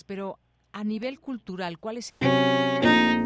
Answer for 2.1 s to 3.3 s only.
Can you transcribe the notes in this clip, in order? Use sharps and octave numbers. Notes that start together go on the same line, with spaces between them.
C3 F#3 C4 C#4
A#1 A#2 A3 C4 D#4 F4